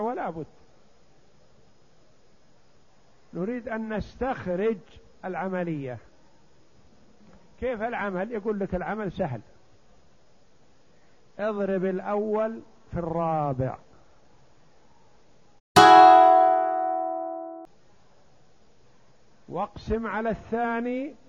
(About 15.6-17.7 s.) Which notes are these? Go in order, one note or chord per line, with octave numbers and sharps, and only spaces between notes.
E4 F#4 G#4